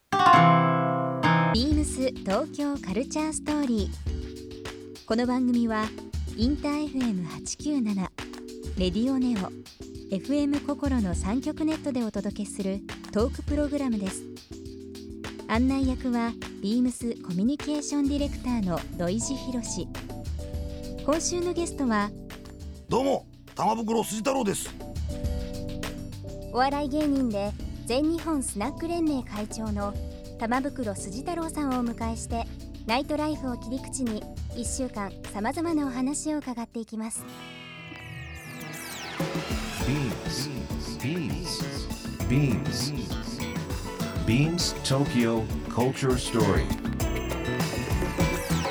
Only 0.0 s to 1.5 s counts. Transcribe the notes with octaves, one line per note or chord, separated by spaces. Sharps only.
G4
F#4
F4
C3 E3 E4
C3 E3 D#4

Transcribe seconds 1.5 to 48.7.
ビームス東京カルチャーストーリー。この番組は インター FM897 レディオネオ FM 心の三極ネットでお届けする トークプログラムです。案内役はビームスコミュニケーションディレクターの土井博志。今週のゲストはどうも玉袋筋太郎ですお笑い芸人で全日本スナック連盟会長の玉袋筋太郎さんをお迎えして ナイトライフを切り口に1週間さまざまなお話を伺っていきます BeamsBeamsBeamsTokyo Culture Story